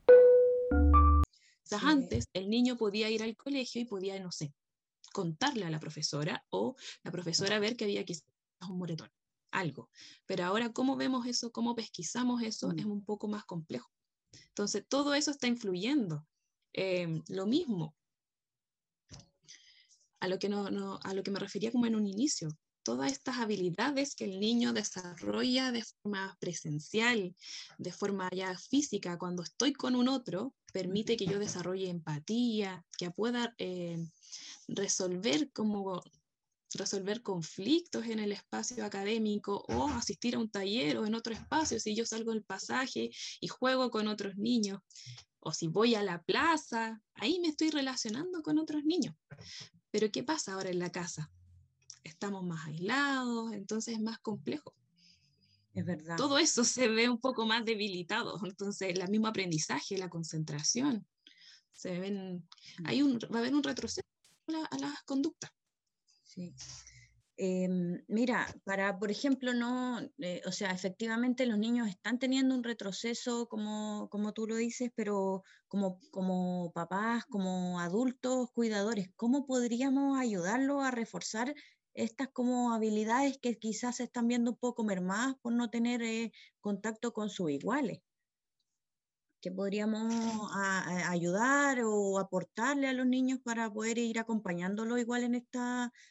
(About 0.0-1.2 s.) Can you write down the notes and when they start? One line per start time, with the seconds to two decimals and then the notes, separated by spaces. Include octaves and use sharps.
0.09 B4
0.71 D2
0.94 D6